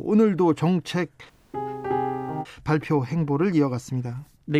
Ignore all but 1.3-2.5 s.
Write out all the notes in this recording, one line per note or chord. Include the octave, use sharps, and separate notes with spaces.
C3 G#4
G4
C3 G#4
D#3